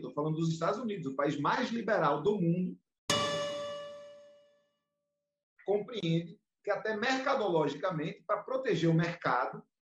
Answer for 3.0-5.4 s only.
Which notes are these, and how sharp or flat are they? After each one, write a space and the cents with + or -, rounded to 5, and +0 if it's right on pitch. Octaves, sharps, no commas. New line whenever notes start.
D5 -20